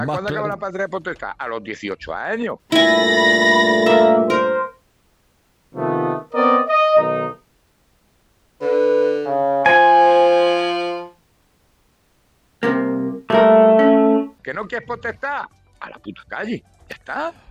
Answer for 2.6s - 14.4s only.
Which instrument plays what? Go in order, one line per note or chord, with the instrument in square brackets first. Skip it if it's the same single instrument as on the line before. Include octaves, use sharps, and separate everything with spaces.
[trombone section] G2 A#2 A3 [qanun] E4 G#5 [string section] B5 A6 A#6
[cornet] A#3 [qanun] E5
[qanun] A#4 [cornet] C5
[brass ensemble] C3 D#3 F3 A3 B3
B3 C4 A#4 D5 D#5
D#5
B1 D#3 D#4
[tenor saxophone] D3 [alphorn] B4
[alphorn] C#3
[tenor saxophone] F3 [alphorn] C5 [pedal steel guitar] G#5
[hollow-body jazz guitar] C2 C3 A#3
[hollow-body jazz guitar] A#2 G3 A#4 [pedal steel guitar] A3
[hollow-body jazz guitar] C#4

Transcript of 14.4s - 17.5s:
¿Que no quieres potestad? A la puta calle. Ya está.